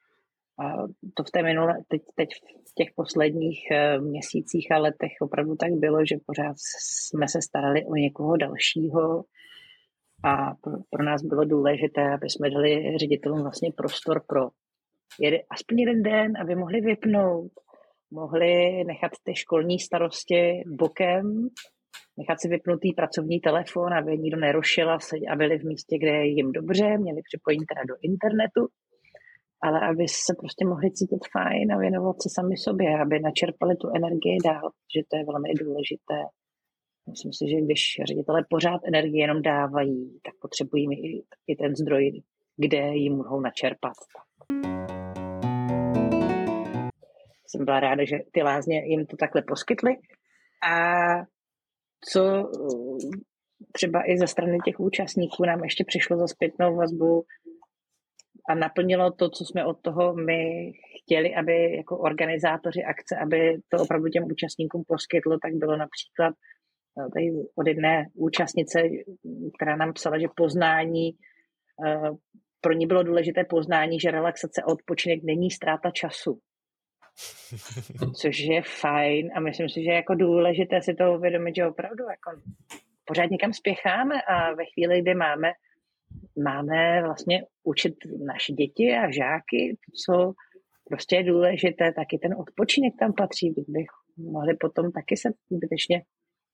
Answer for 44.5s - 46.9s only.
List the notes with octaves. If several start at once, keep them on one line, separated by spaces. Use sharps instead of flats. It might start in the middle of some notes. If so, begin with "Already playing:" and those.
Already playing: C#4
F#2
F#2
F#2
B2
E2
A3 E4
E4
F#3
F#4
F#3 E4
D#4
B2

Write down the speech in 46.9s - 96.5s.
Jsem byla ráda, že ty lázně jim to takhle poskytly. A co třeba i ze strany těch účastníků nám ještě přišlo za zpětnou vazbu, a naplnilo to, co jsme od toho my chtěli, aby jako organizátoři akce, aby to opravdu těm účastníkům poskytlo, tak bylo například eh, tady od jedné účastnice, která nám psala, že poznání, eh, pro ní bylo důležité poznání, že relaxace a odpočinek není ztráta času. Což je fajn a myslím si, že je jako důležité si to uvědomit, že opravdu jako pořád někam spěcháme a ve chvíli, kdy máme máme vlastně učit naše děti a žáky, co prostě je důležité, taky ten odpočinek tam patří, bych mohli potom taky se zbytečně